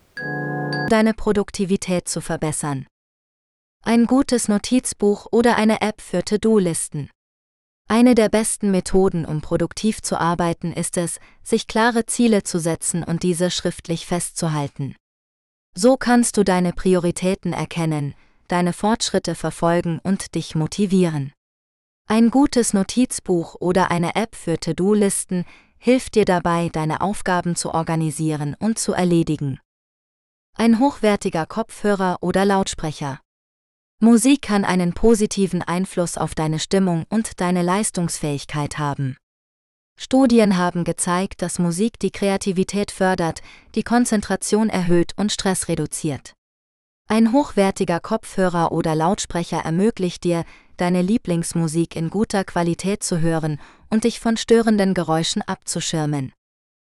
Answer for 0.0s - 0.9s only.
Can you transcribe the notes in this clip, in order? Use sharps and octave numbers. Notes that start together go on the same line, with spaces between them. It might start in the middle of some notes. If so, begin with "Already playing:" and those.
D3 F3 G#3 B3 G#6
G#6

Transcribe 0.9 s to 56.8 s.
deine Produktivität zu verbessern. Ein gutes Notizbuch oder eine App für To-Do-Listen. Eine der besten Methoden, um produktiv zu arbeiten, ist es, sich klare Ziele zu setzen und diese schriftlich festzuhalten. So kannst du deine Prioritäten erkennen, deine Fortschritte verfolgen und dich motivieren. Ein gutes Notizbuch oder eine App für To-Do-Listen hilft dir dabei, deine Aufgaben zu organisieren und zu erledigen. Ein hochwertiger Kopfhörer oder Lautsprecher. Musik kann einen positiven Einfluss auf deine Stimmung und deine Leistungsfähigkeit haben. Studien haben gezeigt, dass Musik die Kreativität fördert, die Konzentration erhöht und Stress reduziert. Ein hochwertiger Kopfhörer oder Lautsprecher ermöglicht dir, deine Lieblingsmusik in guter Qualität zu hören und dich von störenden Geräuschen abzuschirmen.